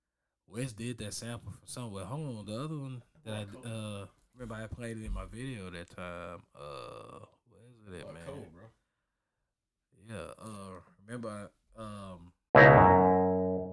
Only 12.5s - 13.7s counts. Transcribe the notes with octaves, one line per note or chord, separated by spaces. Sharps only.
C#2 B2 D#4 E4 C5 A#5
F#2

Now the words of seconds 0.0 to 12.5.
Wes did that sample from somewhere. Hold on, the other one that I uh remember I played it in my video that time. Uh, where's it at, What man? code, bro? Yeah. Uh, remember I, um